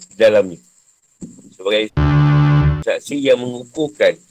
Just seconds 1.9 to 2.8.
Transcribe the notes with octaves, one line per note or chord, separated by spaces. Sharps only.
D2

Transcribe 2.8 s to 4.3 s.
saksi yang mengukuhkan